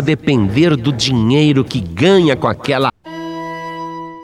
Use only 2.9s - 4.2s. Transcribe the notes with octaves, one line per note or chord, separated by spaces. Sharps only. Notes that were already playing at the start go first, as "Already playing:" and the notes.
E3 E4 B5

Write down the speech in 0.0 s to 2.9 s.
depender do dinheiro que ganha com aquela